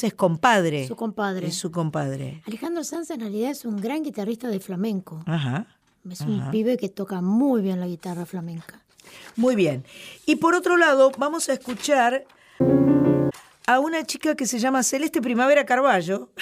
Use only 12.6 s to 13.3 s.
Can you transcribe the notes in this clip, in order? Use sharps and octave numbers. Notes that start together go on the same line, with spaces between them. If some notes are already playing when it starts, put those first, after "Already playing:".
Already playing: E2 C#3 F3 C4
C#4
D4
C#3 F3 D4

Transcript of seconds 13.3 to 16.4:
a una chica que se llama Celeste Primavera Carballo.